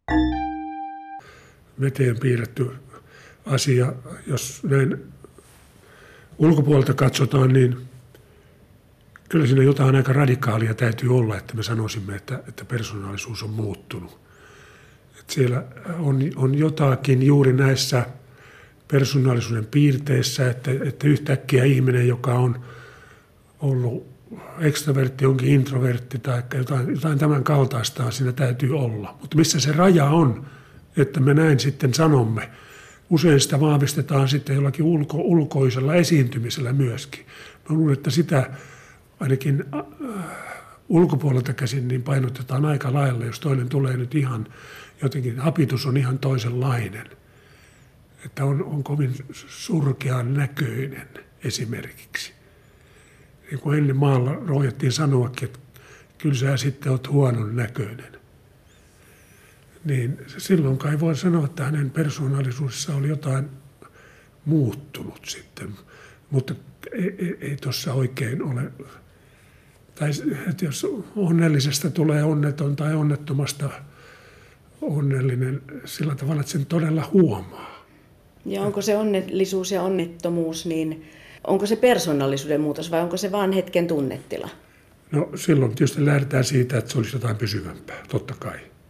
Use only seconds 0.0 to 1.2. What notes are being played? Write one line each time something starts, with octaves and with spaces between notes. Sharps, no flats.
B1 D#4 F5 A6
G5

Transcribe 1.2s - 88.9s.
veteen piirretty asia. Jos näin ulkopuolelta katsotaan, niin kyllä siinä jotain aika radikaalia täytyy olla, että me sanoisimme, että, että persoonallisuus on muuttunut. Että siellä on, on jotakin juuri näissä persoonallisuuden piirteissä, että, että yhtäkkiä ihminen, joka on ollut ekstravertti, onkin introvertti tai jotain, jotain tämän kaltaista siinä täytyy olla. Mutta missä se raja on, että me näin sitten sanomme. Usein sitä vahvistetaan sitten jollakin ulko, ulkoisella esiintymisellä myöskin. Mä luulen, että sitä ainakin äh, ulkopuolelta käsin niin painotetaan aika lailla, jos toinen tulee nyt ihan jotenkin, hapitus on ihan toisenlainen. Että on, on kovin surkean näköinen esimerkiksi. Niin kuin ennen maalla rohjettiin sanoakin, että kyllä sä sitten oot huonon näköinen. Niin silloin kai voi sanoa, että hänen persoonallisuudessa oli jotain muuttunut sitten. Mutta ei, ei, ei tuossa oikein ole tai että jos onnellisesta tulee onneton tai onnettomasta onnellinen sillä tavalla, että sen todella huomaa. Ja onko se onnellisuus ja onnettomuus, niin onko se persoonallisuuden muutos vai onko se vain hetken tunnetila? No silloin tietysti lähdetään siitä, että se olisi jotain pysyvämpää, totta kai.